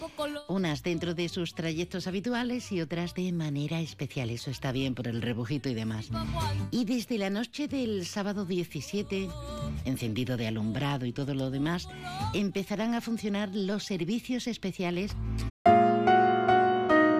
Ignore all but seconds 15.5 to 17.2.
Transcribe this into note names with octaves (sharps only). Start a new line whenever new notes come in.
A#2 G#3 F4 F5
F#4 F#5
F#4 F#5
D#4 D#5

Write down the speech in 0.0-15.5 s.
Unas dentro de sus trayectos habituales y otras de manera especial. Eso está bien por el rebujito y demás. Y desde la noche del sábado 17, encendido de alumbrado y todo lo demás, empezarán a funcionar los servicios especiales